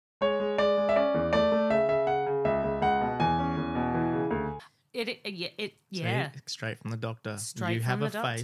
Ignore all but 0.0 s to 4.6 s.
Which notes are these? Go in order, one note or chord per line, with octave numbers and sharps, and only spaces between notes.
G#3 C#5
G#3
G#3 D5
G#3
E5
C#4 D5
E2
A3 D5
A3
C#3 E5
C#3 E5
C#3 F#5
C#3
C#2 E5
C#2
C#2 F#5
B2
E2 G#5
C#4
E2
B2
E3
C#3
D2